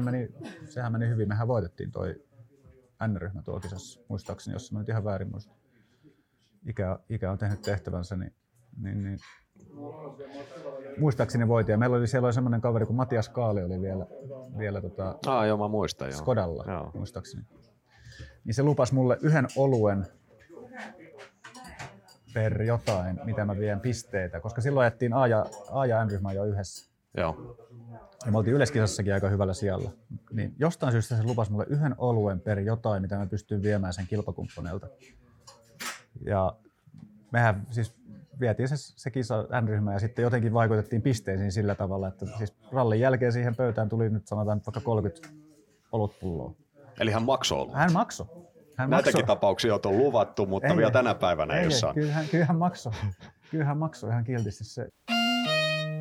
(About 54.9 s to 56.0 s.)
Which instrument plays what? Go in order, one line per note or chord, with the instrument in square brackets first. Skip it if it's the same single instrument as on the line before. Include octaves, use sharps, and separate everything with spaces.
[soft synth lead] A#3 [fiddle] F5
[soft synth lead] B3
[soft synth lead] D#3 [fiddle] D#5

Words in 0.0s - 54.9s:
meni, sehän meni hyvin. Mehän voitettiin toi N-ryhmä tuolla kisassa, muistaakseni, jos mä nyt ihan väärin muistan. Ikä, ikä on tehnyt tehtävänsä, niin, niin, niin muistaakseni voitin. Ja meillä oli siellä oli semmoinen kaveri kuin Matias Kaali oli vielä, vielä tota, Ah, joo, mä muistan. Joo. Skodalla, Joo. muistaakseni. Niin se lupas mulle yhden oluen per jotain, mitä mä vien pisteitä, koska silloin ajettiin A ja, A ja N-ryhmä jo yhdessä. Joo. Ja me oltiin yleiskisassakin aika hyvällä sijalla. Niin jostain syystä se lupasi mulle yhden oluen per jotain, mitä mä pystyn viemään sen kilpakumppaneilta. Ja mehän siis vietiin se, se kisa N-ryhmä ja sitten jotenkin vaikutettiin pisteisiin sillä tavalla, että siis rallin jälkeen siihen pöytään tuli nyt sanotaan vaikka 30 olutpulloa. Eli hän maksoi ollut. Hän maksoi. Hän Näitäkin maksoi. tapauksia on luvattu, mutta Ei, vielä tänä päivänä ei, Ei, saanut. kyllähän, kyllähän maksoi. Kyllähän maksoi ihan kiltisti se.